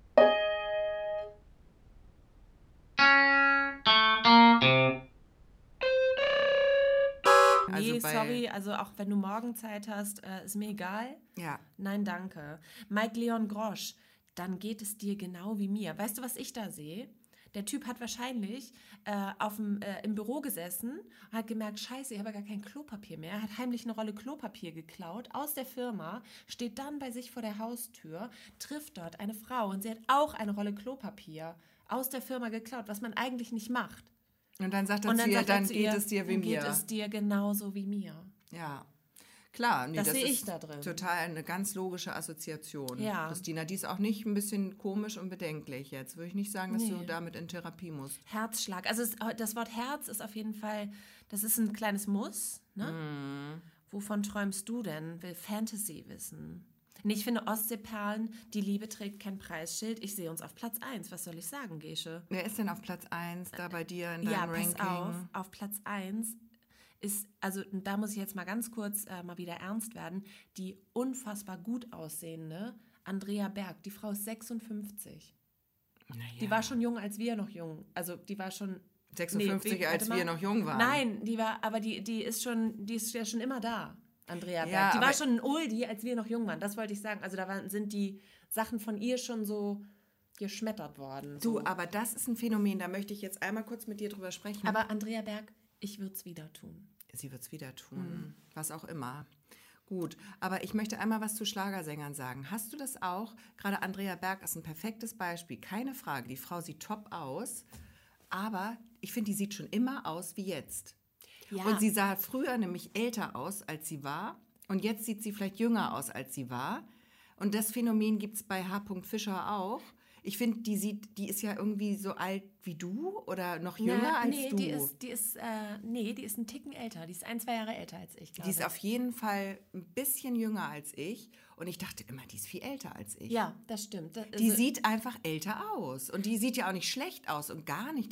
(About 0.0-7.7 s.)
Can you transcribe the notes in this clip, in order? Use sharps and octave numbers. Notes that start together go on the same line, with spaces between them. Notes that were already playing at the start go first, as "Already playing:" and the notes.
G#4 D#5
C#4
A3
A#3
C3
C5
C#5 D5
G4 B4 C#5 G#5 C6 D#6 E6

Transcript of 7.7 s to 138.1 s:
sagen. Nee, Also sorry, also auch wenn du morgen Zeit hast, äh, ist mir egal. Ja. Nein, danke. Mike Leon Grosch, dann geht es dir genau wie mir. Weißt du, was ich da sehe? Der Typ hat wahrscheinlich äh, auf dem, äh, im Büro gesessen und hat gemerkt, scheiße, ich habe ja gar kein Klopapier mehr. Hat heimlich eine Rolle Klopapier geklaut aus der Firma, steht dann bei sich vor der Haustür, trifft dort eine Frau und sie hat auch eine Rolle Klopapier aus der Firma geklaut, was man eigentlich nicht macht. Und dann sagt er Und zu dann, ihr, dann zu geht ihr, es dir wie dann mir. geht es dir genauso wie mir. Ja. Klar, nee, Das sehe ist ich da drin. Total eine ganz logische Assoziation. Ja. Christina, die ist auch nicht ein bisschen komisch und bedenklich jetzt. Würde ich nicht sagen, dass du Nee. damit in Therapie musst. Herzschlag. Also es, das Wort Herz ist auf jeden Fall, das ist ein kleines Muss. Ne? Mhm. Wovon träumst du denn? Will Fantasy wissen. Nee, ich finde Ostseeperlen, die Liebe trägt kein Preisschild. Ich sehe uns auf Platz 1. Was soll ich sagen, Gesche? Wer ist denn auf Platz 1 da bei dir in Ja, deinem pass Ranking? auf. Auf Platz 1 ist, also da muss ich jetzt mal ganz kurz äh, mal wieder ernst werden, die unfassbar gut aussehende Andrea Berg. Die Frau ist 56. Naja. Die war schon jung, als wir noch jung. Also die war schon 56, wie- als wir noch jung waren. Nein, die war, aber die, die ist schon, die ist ja schon immer da. Andrea Berg. Ja, die war schon ein Oldie, als wir noch jung waren. Das wollte ich sagen. Also da waren, sind die Sachen von ihr schon so geschmettert worden. So. Du, aber das ist ein Phänomen, da möchte ich jetzt einmal kurz mit dir drüber sprechen. aber Andrea Berg, ich würde es wieder tun. Sie wird es wieder tun, was auch immer. Gut, aber ich möchte einmal was zu Schlagersängern sagen. Hast du das auch? Gerade Andrea Berg ist ein perfektes Beispiel, keine Frage. Die Frau sieht top aus, aber ich finde, die sieht schon immer aus wie jetzt. Ja. Und sie sah früher nämlich älter aus, als sie war. Und jetzt sieht sie vielleicht jünger aus, als sie war. Und das Phänomen gibt es bei H. Fischer auch. Ich finde, die sieht, die ist ja irgendwie so alt wie du oder noch jünger Na, als nee, du. die ist, die ist, äh, nee, die ist ein Ticken älter. Die ist ein, zwei Jahre älter als ich, Die ist auf jeden Fall ein bisschen jünger als ich. Und ich dachte immer, die ist viel älter als ich. Ja, das stimmt. Das, Die also- sieht einfach älter aus. Und die sieht ja auch nicht schlecht aus und gar nicht.